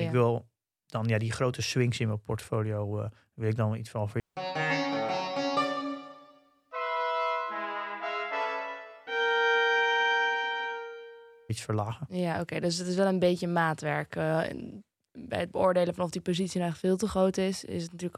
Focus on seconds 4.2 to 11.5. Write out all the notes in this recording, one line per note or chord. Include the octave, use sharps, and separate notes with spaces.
F#3
D#3
C#4
A2
F#3
C#4
D5
B4 E5 C6
G#3 E4
G#3 E5 F5
C#4 A4 B4 D5 E5 A5
A#4 G5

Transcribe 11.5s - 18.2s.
iets verlagen. Ja, oké. dus het is wel een beetje maatwerk. Eh, bij het beoordelen van of die positie nou veel te groot is, is het natuurlijk